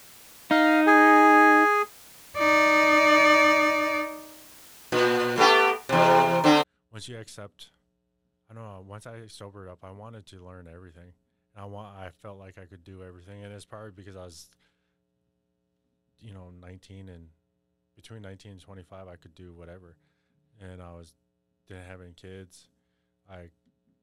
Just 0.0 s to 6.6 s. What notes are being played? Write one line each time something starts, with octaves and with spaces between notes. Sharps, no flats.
D#4 F5
G#4 G#5
D#4 D5
A#2
A3 B3 G4
E2 C3
D3 C4